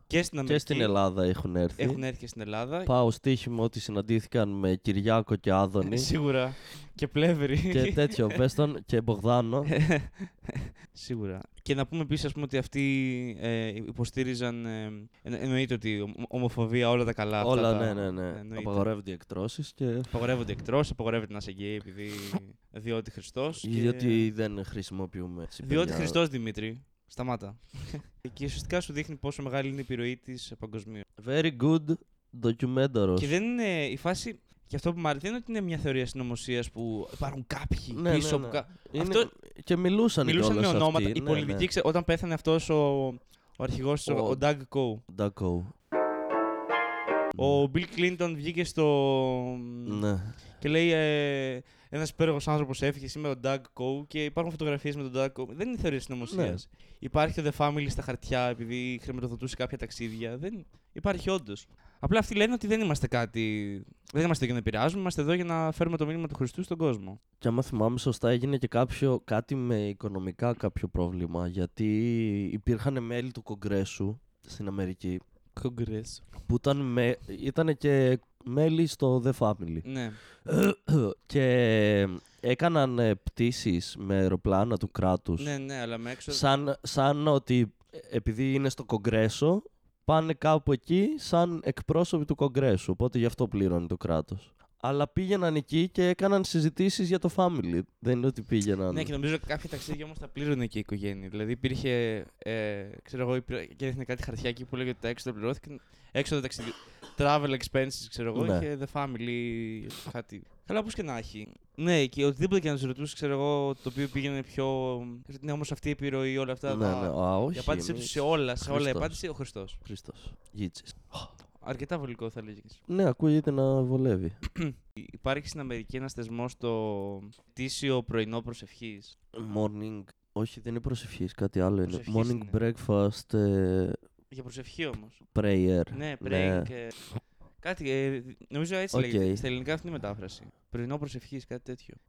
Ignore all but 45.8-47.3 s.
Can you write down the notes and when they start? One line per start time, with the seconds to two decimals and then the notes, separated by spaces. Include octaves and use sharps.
45.92 D#4 F#4 A4 C5
46.30 E4 A4 C#5
46.69 A#4 D5 F5 G#5 C6
47.07 D#4 G4 A#4 C#5